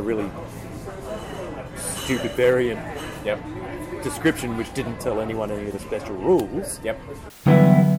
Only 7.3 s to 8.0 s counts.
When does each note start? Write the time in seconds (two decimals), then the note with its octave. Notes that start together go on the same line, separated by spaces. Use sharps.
7.46 G2 D3 E3 F#3 B3 E4